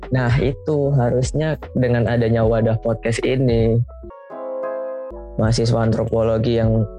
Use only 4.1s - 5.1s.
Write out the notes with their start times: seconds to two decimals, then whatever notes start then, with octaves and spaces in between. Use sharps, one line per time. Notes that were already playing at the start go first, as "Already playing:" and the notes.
Already playing: A#4 C#5
4.30 G#3 C4 E4
4.62 G#3 E4 G#4 C5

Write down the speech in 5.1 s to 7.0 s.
mahasiswa antropologi yang